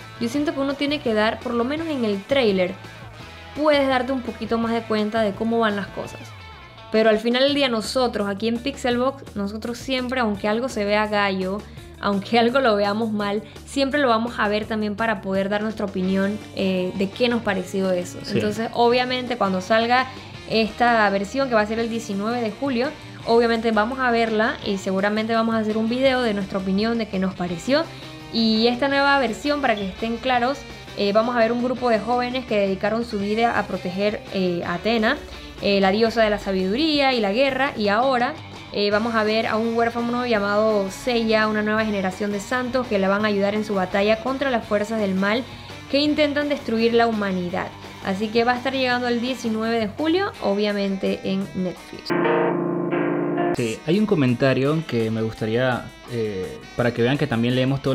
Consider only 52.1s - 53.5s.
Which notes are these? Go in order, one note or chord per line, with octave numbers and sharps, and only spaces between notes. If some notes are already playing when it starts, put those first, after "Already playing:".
Already playing: D2 D3 F3
A#4
E2 D3 F3
F4